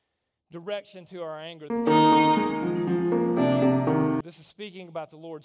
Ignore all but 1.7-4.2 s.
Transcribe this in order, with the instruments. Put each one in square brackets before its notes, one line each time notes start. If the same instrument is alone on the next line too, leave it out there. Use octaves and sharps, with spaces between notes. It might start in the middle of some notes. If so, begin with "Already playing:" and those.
Already playing: [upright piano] A#3
[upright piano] D#3 [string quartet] D#4
[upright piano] D#3
G#3
F3
F3
A#3
[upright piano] C3 [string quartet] D4
[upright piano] C3
D#3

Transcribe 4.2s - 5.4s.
This is speaking about the Lord.